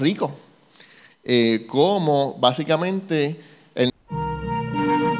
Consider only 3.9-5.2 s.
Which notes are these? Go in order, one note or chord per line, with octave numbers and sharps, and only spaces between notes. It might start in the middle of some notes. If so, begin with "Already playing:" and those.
C2 C3 D#3 G3 A#4
B2 F#3 A3 A#4
D3 G3 B3 D4 A#4
C3 D#3 F#3 A#3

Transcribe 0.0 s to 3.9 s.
ricos, eh, cómo básicamente el